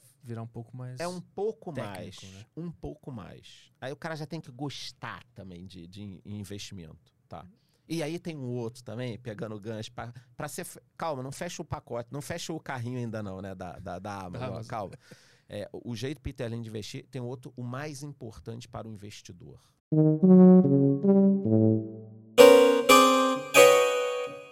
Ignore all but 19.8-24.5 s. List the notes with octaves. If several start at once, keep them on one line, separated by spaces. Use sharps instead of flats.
D#3
F#3
C#3
G3
A2
B3 C#4 A#4 C5
C4 G#4 C5 D5 G5
F#4 B4 C#5 D#5 G5 G#5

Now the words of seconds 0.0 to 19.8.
virar um pouco mais. É um pouco técnico, mais. né? Um pouco mais. Aí o cara já tem que gostar também de, de in- investimento, tá? E aí tem um outro também, pegando gancho, pra ser. Calma, não fecha o pacote, não fecha o carrinho ainda não, né? Da, da, da Amazon, calma. É, o jeito Peter Lynch de investir tem outro, o mais importante para o investidor.